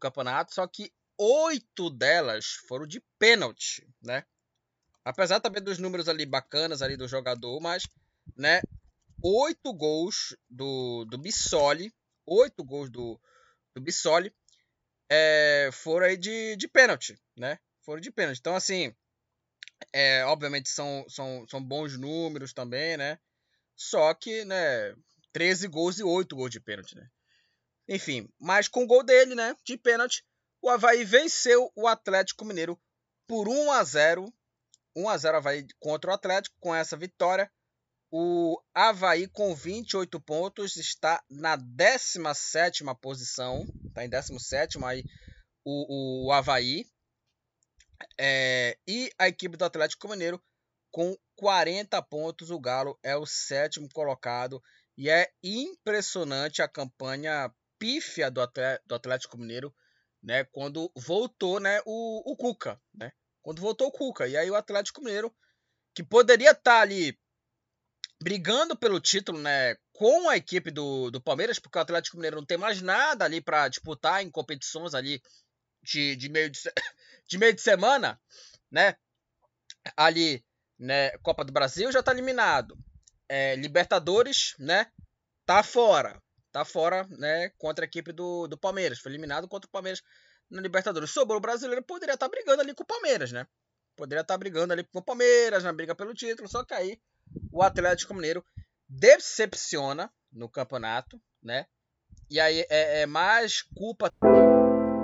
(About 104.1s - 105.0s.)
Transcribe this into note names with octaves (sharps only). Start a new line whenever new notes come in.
A3 C4 E4 G4 B4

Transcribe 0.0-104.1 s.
campeonato, só que oito delas foram de pênalti, né? Apesar também dos números ali bacanas ali do jogador, mas, né, oito gols do, do Bissoli, oito gols do, do Bissoli é, foram aí de, de pênalti, né? Foram de pênalti. Então, assim, é, obviamente são, são, são bons números também, né? Só que, né, 13 gols e 8 gols de pênalti, né? Enfim, mas com o gol dele, né, de pênalti, o Havaí venceu o Atlético Mineiro por 1 a 0 1 a 0 Havaí contra o Atlético. Com essa vitória, o Havaí com 28 pontos está na 17 posição. Está em 17 aí o, o Havaí. É, e a equipe do Atlético Mineiro com 40 pontos. O Galo é o sétimo colocado. E é impressionante a campanha pífia do Atlético Mineiro, né? Quando voltou, né? O, o Cuca, né? Quando voltou o Cuca. E aí o Atlético Mineiro, que poderia estar tá ali brigando pelo título, né, com a equipe do, do Palmeiras, porque o Atlético Mineiro não tem mais nada ali para disputar em competições ali de, de, meio de, de meio de semana, né? Ali, né, Copa do Brasil já está eliminado. É, Libertadores, né, tá fora. Tá fora, né, contra a equipe do, do Palmeiras. Foi eliminado contra o Palmeiras na Libertadores. Sobrou o brasileiro, poderia estar tá brigando ali com o Palmeiras, né? Poderia estar tá brigando ali com o Palmeiras na briga pelo título, só que aí o Atlético Mineiro decepciona no campeonato, né? E aí é, é, mais culpa